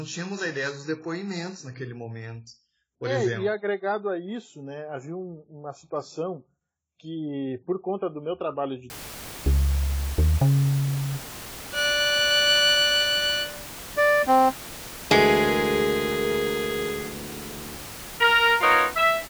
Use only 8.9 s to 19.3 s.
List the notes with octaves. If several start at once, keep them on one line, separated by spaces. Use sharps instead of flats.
C#2
D#2
C#3
D5 F#6
D5
C4
D2 E3 G#3 G#4 A#4
A#4 A#5
B3 D#4 F4 A#4 C#5
E5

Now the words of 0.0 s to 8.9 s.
tínhamos a ideia dos depoimentos naquele momento. por é, exemplo. E agregado a isso, né, havia um, uma situação que, por conta do meu trabalho de